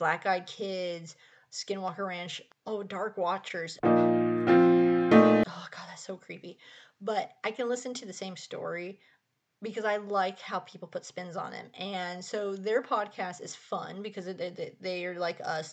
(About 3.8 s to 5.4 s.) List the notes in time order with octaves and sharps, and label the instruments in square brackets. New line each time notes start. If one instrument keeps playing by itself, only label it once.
[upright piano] A#2 F3 A#3 D#4
F3 C4 F4
A#2 A3 D#4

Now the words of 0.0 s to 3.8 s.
Black Eyed Kids, Skinwalker Ranch, oh, Dark Watchers.